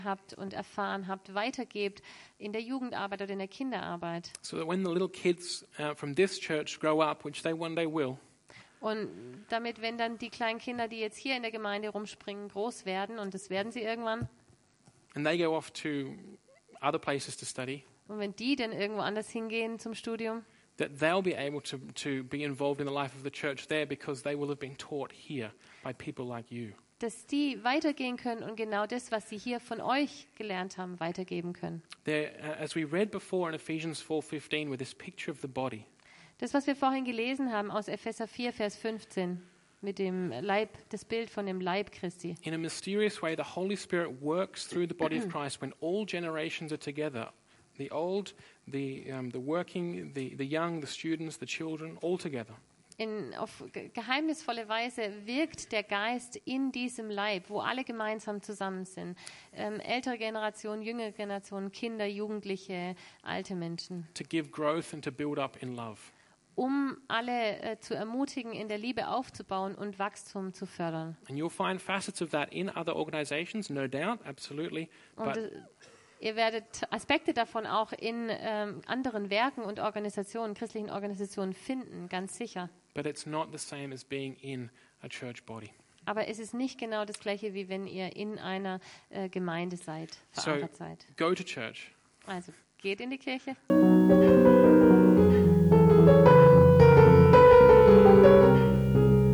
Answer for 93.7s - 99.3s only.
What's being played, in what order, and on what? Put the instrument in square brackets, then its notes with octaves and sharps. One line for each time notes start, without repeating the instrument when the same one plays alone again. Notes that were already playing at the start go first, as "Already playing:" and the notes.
Already playing: [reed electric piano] F#3 B3 D#4 [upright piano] C#5
[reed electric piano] F#3
[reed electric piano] G4 [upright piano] C#5
[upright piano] C5
[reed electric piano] B3
[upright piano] B4
[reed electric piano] D#4 [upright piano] A#4
[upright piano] A#4
[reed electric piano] F#3
[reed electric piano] F2 [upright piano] G#4
[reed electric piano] E3
[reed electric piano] E3 [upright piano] A4
[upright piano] G#4
[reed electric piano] E3
[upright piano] C#5
[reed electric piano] C#3 [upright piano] B4
[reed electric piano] F2
[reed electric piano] C#3 [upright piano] A#4
[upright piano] A4
[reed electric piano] F2
[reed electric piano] C2 [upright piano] B4
[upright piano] A#4
[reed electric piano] C2
[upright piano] A4
[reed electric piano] G3 [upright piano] G#4
[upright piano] G4
[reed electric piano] C3
[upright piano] C#5
[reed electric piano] C3 [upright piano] A#4
[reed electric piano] C2
[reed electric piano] C2 [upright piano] G#4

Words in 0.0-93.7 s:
habt und erfahren habt, weitergebt in der Jugendarbeit oder in der Kinderarbeit. So that when the little kids uh, from this church grow up, which they one day will, Und damit, wenn dann die kleinen Kinder, die jetzt hier in der Gemeinde rumspringen, groß werden, und das werden sie irgendwann, and they go off to other places to study, und wenn die dann irgendwo anders hingehen zum Studium, that they'll be able to, to be involved in the life of the church there because they will have been taught here by people like you. dass die weitergehen können und genau das, was sie hier von euch gelernt haben, weitergeben können. There, uh, as we read before in Ephesians 4:15 with this picture of the body, Das, was wir vorhin gelesen haben aus Epheser 4, Vers 15, mit dem Leib, das Bild von dem Leib Christi. in a mysterious way, the Holy Spirit works through the body of Christ when all generations are together. The old, the, um, the working, the, the young, the students, the children, all together. In, auf ge- geheimnisvolle Weise wirkt der Geist in diesem Leib, wo alle gemeinsam zusammen sind. Ähm, ältere Generation, jüngere Generation, Kinder, Jugendliche, alte Menschen. to give growth and to build up in love. Um alle äh, zu ermutigen, in der Liebe aufzubauen und Wachstum zu fördern. And you'll find facets of that in other organizations, no doubt, absolutely. But ihr werdet Aspekte davon auch in ähm, anderen Werken und Organisationen, christlichen Organisationen finden, ganz sicher. but it's not the same as being in a church body. Aber es ist nicht genau das gleiche, wie wenn ihr in einer äh, Gemeinde seid, So verankert seid. go to church, Also geht in die Kirche,